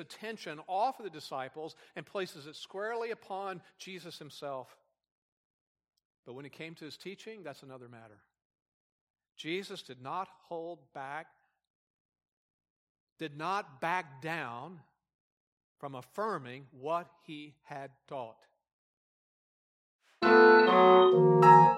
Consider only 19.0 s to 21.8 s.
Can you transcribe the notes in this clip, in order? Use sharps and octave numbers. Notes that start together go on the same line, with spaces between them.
A3 B3 F4 A4 A5 E6 F#6
F#3 F#4 C6 D#6
D#3 F3 A#3
G#5 A#5 E6